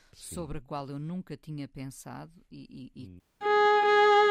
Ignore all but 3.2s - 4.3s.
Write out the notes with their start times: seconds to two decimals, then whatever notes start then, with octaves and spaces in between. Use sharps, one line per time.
3.44 G#4
3.86 G#4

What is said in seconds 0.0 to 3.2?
Sim. sobre a qual eu nunca tinha pensado e, e, hum.